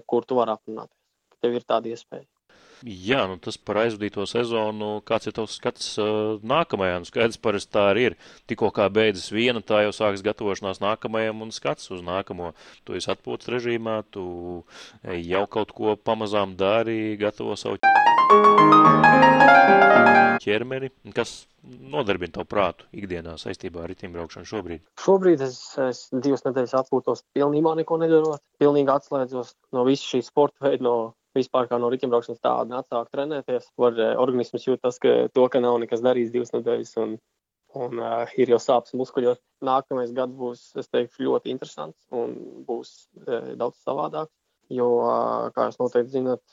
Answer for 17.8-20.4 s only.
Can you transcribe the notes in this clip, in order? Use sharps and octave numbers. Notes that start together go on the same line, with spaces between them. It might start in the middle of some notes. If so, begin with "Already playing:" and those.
G5
G#5
A#5
C6
G#3 C#6
C#6
D#3 C6
D#6
D#2 C#6
G#5
C4
A#5
C#4 G#5
F5
G5
G3 G5
F5
D#5
A#2 F5
G#5
G5